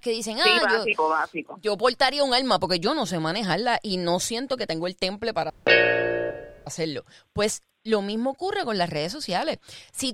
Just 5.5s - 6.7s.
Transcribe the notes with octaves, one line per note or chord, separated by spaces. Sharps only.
A#1 F#4 C#5 D#5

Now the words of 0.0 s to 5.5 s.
que dicen, Sí, ah, yo, básico. yo portaría un arma porque yo no sé manejarla y no siento que tengo el temple para